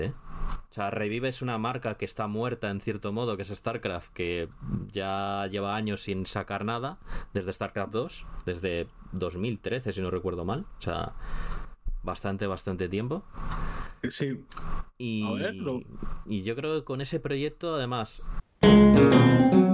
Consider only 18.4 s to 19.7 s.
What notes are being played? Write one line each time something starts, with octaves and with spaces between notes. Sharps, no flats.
C#2 G#3
A#2 C#3
D#1 B2 C4
C4
F#3